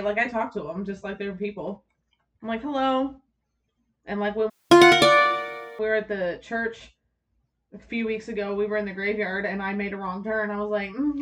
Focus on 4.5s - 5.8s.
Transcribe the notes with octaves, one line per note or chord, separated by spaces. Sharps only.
F4
F#5
A#4
D5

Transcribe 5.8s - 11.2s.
we were at the church a few weeks ago, we were in the graveyard and I made a wrong turn. I was like, "Mm,